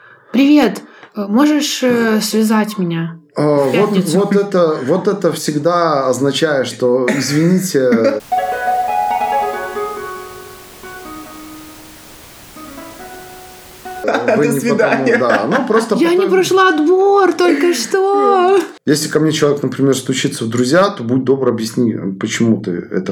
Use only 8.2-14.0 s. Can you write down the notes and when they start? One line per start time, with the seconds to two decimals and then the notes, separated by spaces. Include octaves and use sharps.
8.32 F#5
8.38 C#5 E5
8.52 B4 D#5
8.66 D#5 F#5
8.88 E5 G#5
9.10 F#5 A#5
9.20 E5 G#5
9.32 C#5 E5
9.42 G#4
9.53 F#4
9.75 G#4
9.97 F#4
10.83 F#4
11.05 D#4
11.26 D#4
12.56 D#4
12.67 C#4
12.77 E4
12.99 F#4
13.85 F#4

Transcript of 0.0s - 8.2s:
Привет, Можешь э, связать меня? А, вот, вот, это, вот это всегда означает, что извините,